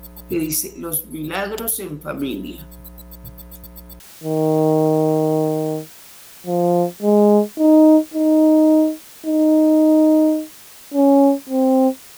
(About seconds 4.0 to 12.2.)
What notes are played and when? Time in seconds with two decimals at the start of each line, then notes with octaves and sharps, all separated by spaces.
4.23 D#3
6.47 F3
7.02 G#3
7.59 D#4
8.14 D#4
9.26 D#4
10.94 C#4
11.49 C4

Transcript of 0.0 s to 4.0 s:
que dice los milagros en familia.